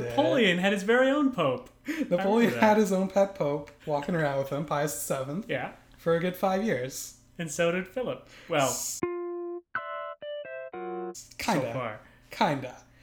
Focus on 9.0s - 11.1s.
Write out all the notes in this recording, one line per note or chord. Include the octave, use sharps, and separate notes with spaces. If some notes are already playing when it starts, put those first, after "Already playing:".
F4
D5 E5 C6 E6 F#6
D5
C5 E5
F#3 F4 A#4 F#5